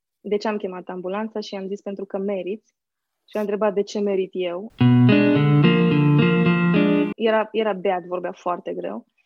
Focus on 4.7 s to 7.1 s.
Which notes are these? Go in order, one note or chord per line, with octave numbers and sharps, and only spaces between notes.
B2
G#3 D4
D3
F3 A#3
D3
F3 A#3
F3
G#3 D4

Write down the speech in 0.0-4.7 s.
de ce am chemat ambulanța și am zis pentru că meriți. Și a întrebat de ce merit eu.